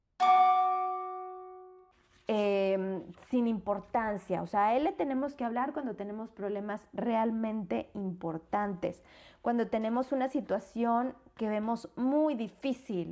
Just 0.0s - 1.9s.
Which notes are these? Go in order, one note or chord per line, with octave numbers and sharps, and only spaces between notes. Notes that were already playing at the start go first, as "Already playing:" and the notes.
F#4 D6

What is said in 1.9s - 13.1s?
Em, sin importancia. O sea, a él le tenemos que hablar cuando tenemos problemas realmente importantes, cuando tenemos una situación que vemos muy difícil.